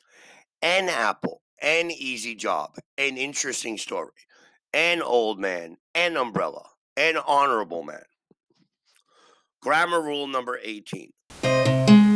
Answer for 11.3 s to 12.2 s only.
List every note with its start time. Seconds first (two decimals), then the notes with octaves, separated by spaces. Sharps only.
11.43 C3 C5 D#5
11.65 C3
11.87 G#3